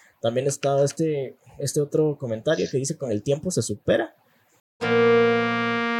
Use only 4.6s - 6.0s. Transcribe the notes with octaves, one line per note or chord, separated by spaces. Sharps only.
A#2 F3 A#3 B3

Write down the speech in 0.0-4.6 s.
También está este, este otro comentario que dice con el tiempo se supera.